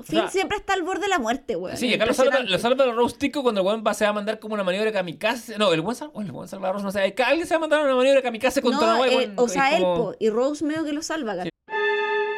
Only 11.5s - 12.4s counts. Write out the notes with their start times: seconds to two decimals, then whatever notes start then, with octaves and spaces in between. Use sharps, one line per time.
11.71 G#4 A5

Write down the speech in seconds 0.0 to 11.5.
Finn sea, siempre está al borde de la muerte, weón. Sí, acá lo salva, lo salva el Rose Tico cuando el weón se va a mandar como una maniobra kamikaze. No, el buen salva, el buen salva a Rose, no sé. Alguien se va a mandar una maniobra kamikaze contra No, wea. eh, o sea, él, como- y Rose medio que lo salva, Sí, ¿cachai?